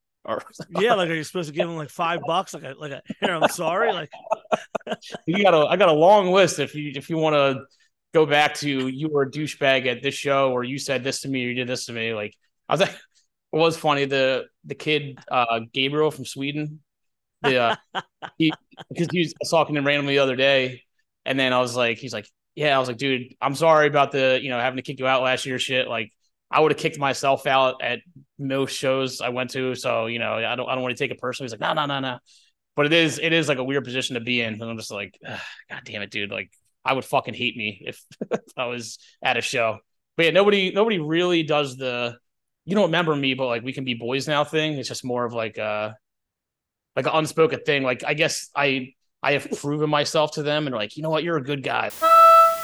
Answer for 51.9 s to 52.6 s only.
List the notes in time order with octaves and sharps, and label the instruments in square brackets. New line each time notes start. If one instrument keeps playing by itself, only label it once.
[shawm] E5